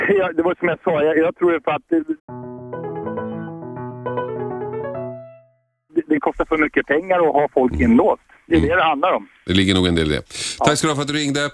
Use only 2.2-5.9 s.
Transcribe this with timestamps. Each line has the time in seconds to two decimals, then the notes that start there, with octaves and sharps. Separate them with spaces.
2.28 B2
2.43 B2
2.58 B2
2.73 E3 B4
2.84 G#4
2.88 E3
2.95 G#4
3.02 A2 B4
3.17 A2 B4
3.32 E3
3.47 E3
3.62 B2
3.76 B2
3.91 B2
4.06 B2 B4
4.17 B4
4.20 B2
4.28 A4
4.36 B2 G#4
4.50 B2 F#4
4.61 G#4
4.65 B2
4.73 A4
4.80 B2 C#5
4.94 B2 E5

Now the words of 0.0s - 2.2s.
jag, det var som jag sa, jag, jag tror för att det,